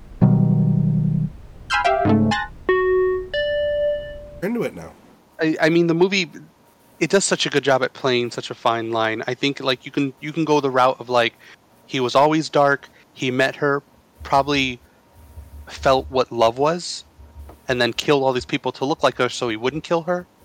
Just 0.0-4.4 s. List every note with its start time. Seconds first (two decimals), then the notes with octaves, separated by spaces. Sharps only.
0.21 B2 D#3 F#3 G3
1.70 G#5 B5 C6 E6 F6 G6
1.84 G4 E5 F5 G5
2.05 G#2 C#3 A3
2.31 G#5 A5 C6 F#6 A6 A#6
2.69 F#4
3.34 D5